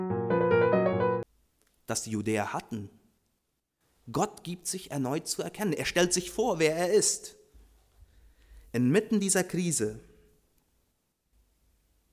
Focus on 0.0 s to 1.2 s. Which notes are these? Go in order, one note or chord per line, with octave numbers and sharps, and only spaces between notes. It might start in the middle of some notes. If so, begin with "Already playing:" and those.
Already playing: F#3
A#2
F3 B4
B4
A#2 A#4
B4
F#3 D#5
C#5
A#2
B4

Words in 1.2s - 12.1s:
das die Judäer hatten. Gott gibt sich erneut zu erkennen. Er stellt sich vor, wer er ist. Inmitten dieser Krise